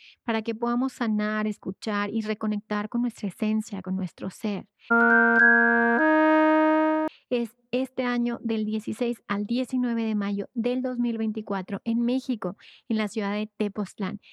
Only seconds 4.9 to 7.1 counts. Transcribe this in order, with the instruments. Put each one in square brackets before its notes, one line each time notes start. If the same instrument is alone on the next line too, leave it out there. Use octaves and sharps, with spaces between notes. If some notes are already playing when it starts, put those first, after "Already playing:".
Already playing: [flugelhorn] A#3 [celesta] F6
[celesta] F#6
G6
G6
[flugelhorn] A#3 [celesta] G#6
[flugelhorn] D#4 [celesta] G#6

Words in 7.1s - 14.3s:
Es este año del 16 al 19 de mayo del 2024 en México, en la ciudad de Tepoztlán.